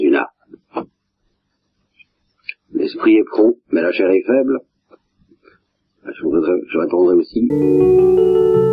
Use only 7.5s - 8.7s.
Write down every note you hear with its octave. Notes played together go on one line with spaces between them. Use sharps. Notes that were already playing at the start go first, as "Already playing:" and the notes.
Already playing: D#2 D3 G3 D4 A4 A#4
F#4
C2 C3 F#3 F#4
G4
A4
A4
C3 F#3 A4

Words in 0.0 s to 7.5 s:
une âme. L'esprit est prompt, mais la chair est faible. Je, répondrai aussi,